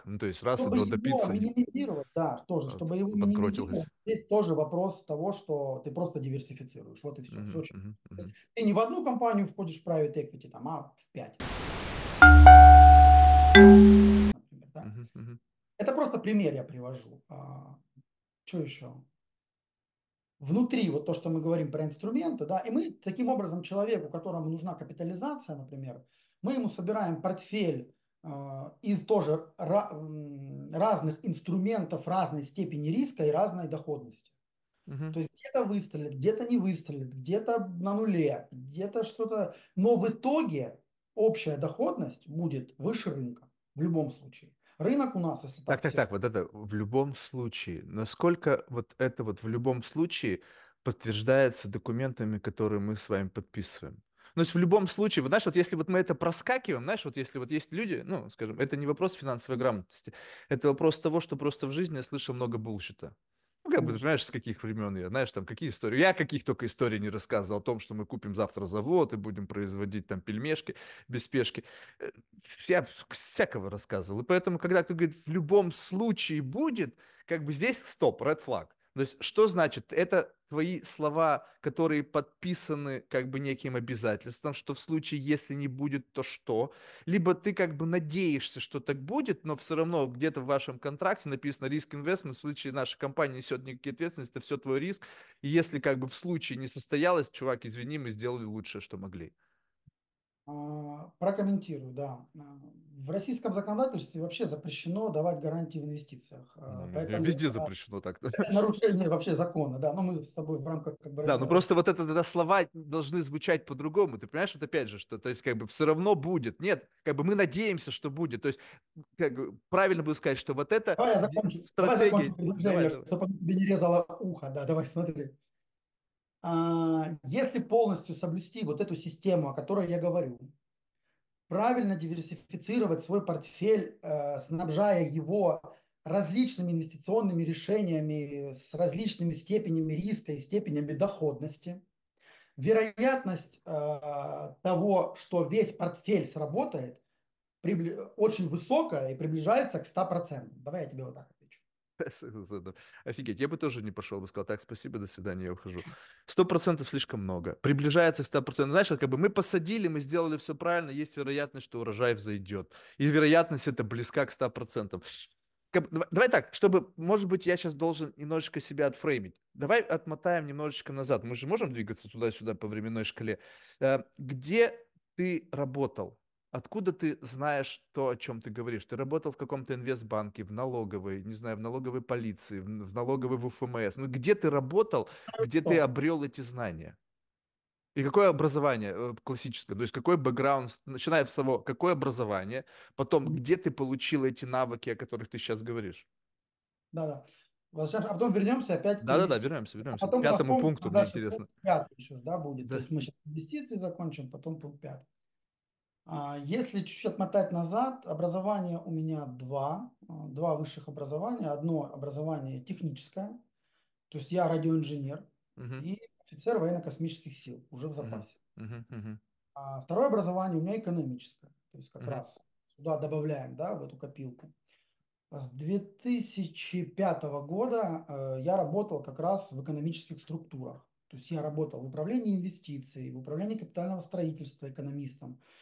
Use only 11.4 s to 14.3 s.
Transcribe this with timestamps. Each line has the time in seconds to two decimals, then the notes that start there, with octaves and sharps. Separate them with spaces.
12.22 D2
12.46 F#5
13.55 G#3 G4